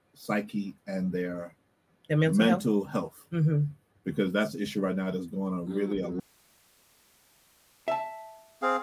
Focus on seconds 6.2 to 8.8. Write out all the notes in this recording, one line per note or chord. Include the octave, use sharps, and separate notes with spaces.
E5 A5
C4 G#4 F5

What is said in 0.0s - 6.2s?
psyche and their the mental, mental, health. health. hmm because that's the issue right now that's going on really a Mhm.